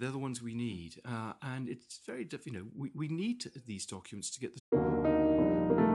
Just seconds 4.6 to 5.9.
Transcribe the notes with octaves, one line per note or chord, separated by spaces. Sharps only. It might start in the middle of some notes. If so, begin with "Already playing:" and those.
D#2 D3 F#3 A#3
D#4
A#1 A#2 G3
A#3
A3